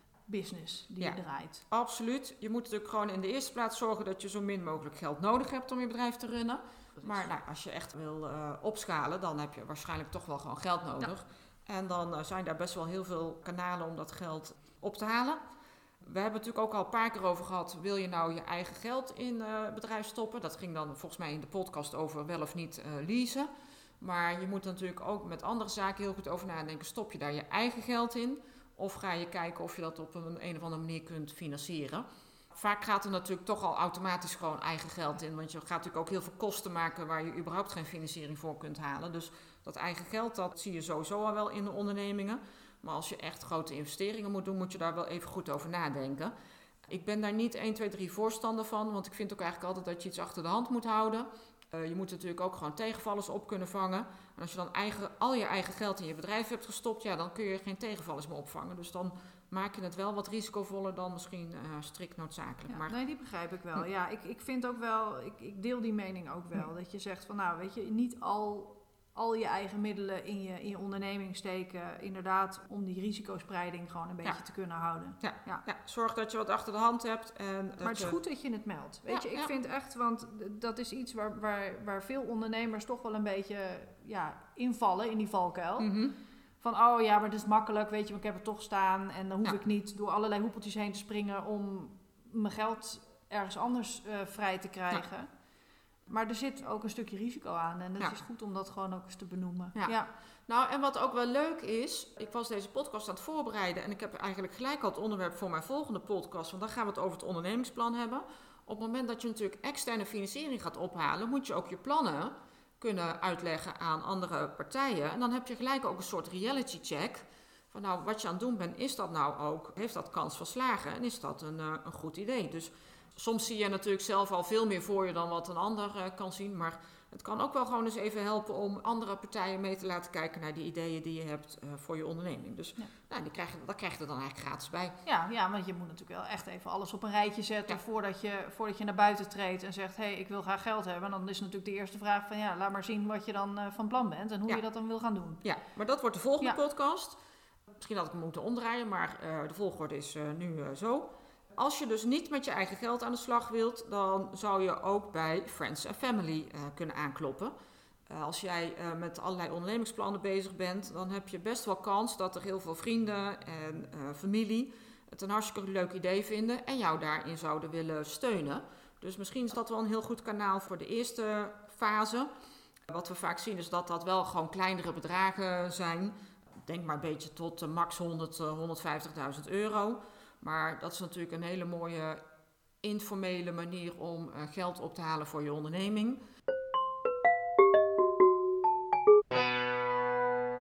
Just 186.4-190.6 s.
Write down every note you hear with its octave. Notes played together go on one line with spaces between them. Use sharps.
C5
C6
B4
F5
G4
D#5
F#4
F#4
A5
G#5
G#4
B2 B3